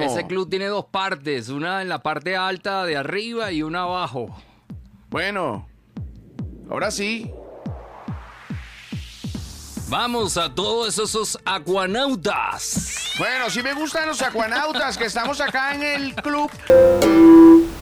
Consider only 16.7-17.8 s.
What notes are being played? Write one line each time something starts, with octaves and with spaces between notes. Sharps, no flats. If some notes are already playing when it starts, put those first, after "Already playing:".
Already playing: G2 F3 C4
E3 G3 D4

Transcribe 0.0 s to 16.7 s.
Ese club tiene dos partes, una en la parte alta de arriba y una abajo. Bueno, ahora sí. Vamos a todos esos acuanautas. Bueno, sí me gustan los acuanautas que estamos acá en el club